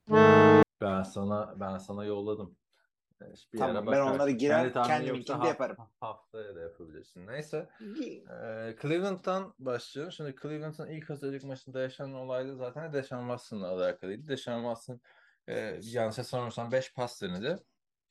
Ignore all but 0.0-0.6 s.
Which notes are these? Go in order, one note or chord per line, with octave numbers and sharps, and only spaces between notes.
G#2 D#3 A3